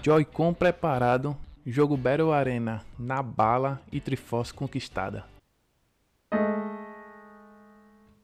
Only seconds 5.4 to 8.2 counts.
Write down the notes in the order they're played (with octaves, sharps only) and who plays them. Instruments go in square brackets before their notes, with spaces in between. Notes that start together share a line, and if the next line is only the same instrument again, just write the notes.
[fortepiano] G#3 A3 D#5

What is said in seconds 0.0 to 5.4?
Joy-Con preparado, jogo Battle Arena na bala e Triforce conquistada.